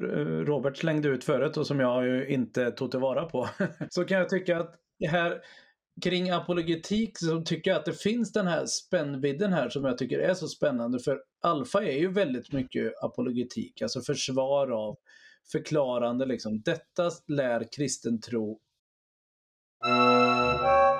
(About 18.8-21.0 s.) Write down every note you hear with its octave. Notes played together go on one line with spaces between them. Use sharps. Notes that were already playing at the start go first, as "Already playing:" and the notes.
B2 F5 E6
D2
C#5 G5